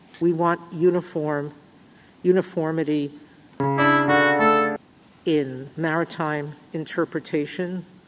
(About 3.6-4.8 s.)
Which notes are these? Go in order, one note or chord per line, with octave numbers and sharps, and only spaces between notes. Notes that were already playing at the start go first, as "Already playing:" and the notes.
Already playing: C#3
D4 E4
D3 F#4
A3 A4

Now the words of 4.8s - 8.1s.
in maritime interpretation.